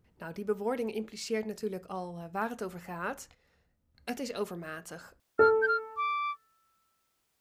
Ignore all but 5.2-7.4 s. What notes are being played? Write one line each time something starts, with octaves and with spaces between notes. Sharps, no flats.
A4 F6
G6
F6
D6